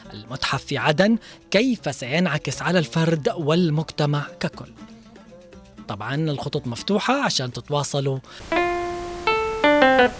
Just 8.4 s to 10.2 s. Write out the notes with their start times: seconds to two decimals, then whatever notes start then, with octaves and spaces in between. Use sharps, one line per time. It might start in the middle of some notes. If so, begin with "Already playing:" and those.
8.52 E4
8.56 F4
9.27 A4
9.64 D4
9.82 C4
9.99 B3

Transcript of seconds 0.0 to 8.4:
المتحف في عدن كيف سينعكس على الفرد والمجتمع ككل؟ طبعا الخطوط مفتوحة عشان تتواصلوا